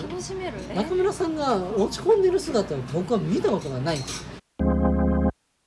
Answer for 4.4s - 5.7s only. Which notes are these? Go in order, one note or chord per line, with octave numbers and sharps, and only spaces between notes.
D2 F3 G#3 C4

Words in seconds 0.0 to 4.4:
ー楽しめるね。中村さんが落ち込んでる姿を僕は見たことがない。